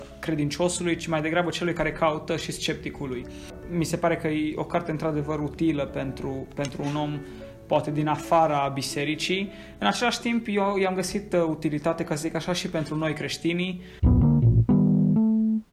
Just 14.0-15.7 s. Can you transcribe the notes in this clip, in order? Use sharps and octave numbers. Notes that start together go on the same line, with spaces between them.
D1 A#1 F2 B3
C#2 D3 A#3
A1 A#2
D#3 F#3 G3 B3
A3